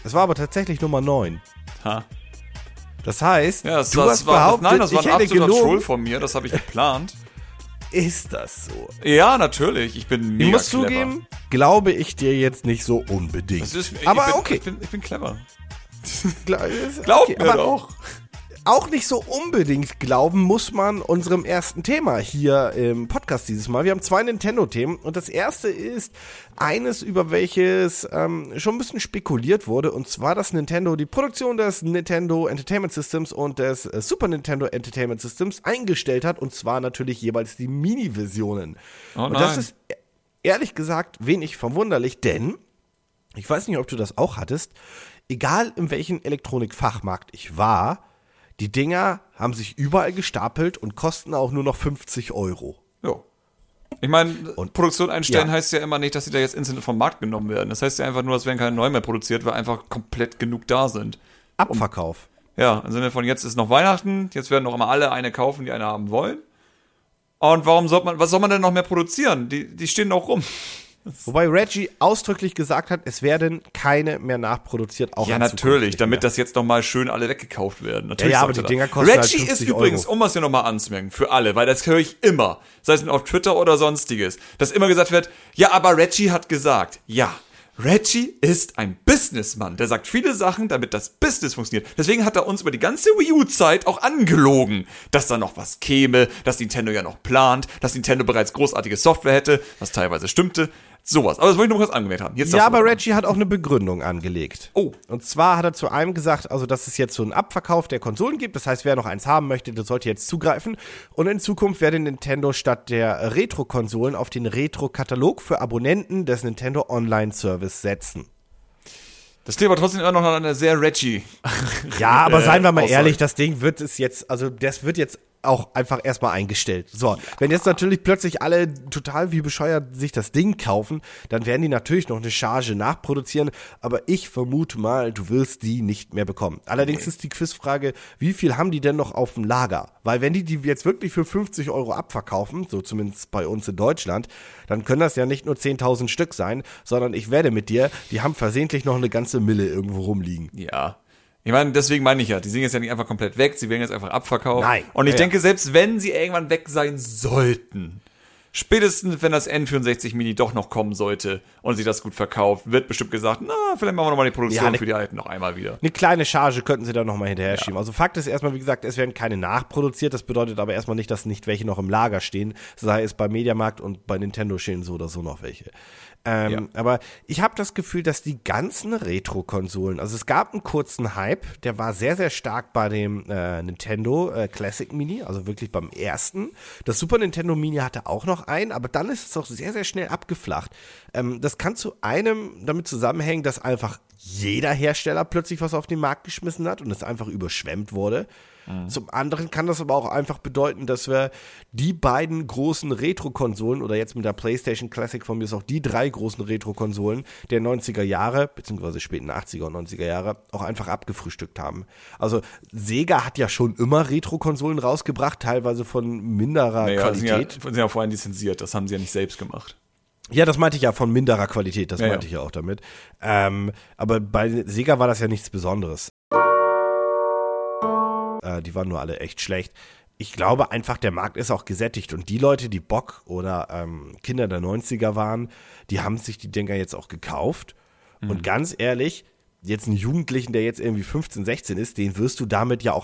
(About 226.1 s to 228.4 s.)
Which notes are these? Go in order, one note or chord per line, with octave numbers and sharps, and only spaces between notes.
F#4 A#4 D5
A3